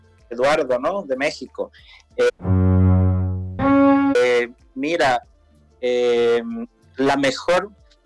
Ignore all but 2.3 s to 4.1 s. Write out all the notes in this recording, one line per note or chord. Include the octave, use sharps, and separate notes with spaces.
F#2
C#4